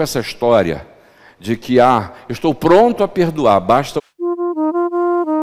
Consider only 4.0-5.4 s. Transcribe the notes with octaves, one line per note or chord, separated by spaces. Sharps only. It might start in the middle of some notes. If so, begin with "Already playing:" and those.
F4
F4
D#4
F4
F4
D#4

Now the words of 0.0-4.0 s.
essa história de que, ah, estou pronto a perdoar, basta